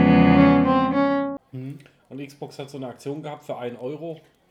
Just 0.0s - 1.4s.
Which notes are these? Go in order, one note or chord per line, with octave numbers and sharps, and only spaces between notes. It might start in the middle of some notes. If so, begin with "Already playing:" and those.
Already playing: E2 C#3 F3 G#3 B3
C#4
C4
C#4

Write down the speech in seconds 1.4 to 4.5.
Mhm. Und Xbox hat so eine Aktion gehabt für 1 Euro.